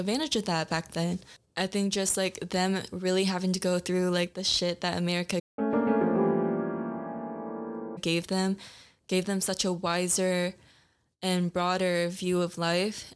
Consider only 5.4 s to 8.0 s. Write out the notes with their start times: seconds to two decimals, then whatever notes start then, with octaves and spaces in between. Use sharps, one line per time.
5.58 A3 C#4
5.73 A#3 D4
5.87 A3 C#4
6.01 F3 A3
6.15 E3 G3